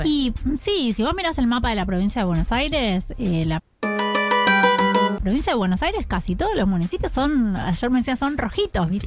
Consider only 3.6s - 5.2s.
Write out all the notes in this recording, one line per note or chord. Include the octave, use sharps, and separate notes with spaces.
G#3 D5
B4
D5
B4
G3 G5
G3 B4
G3 B4
G#3 B4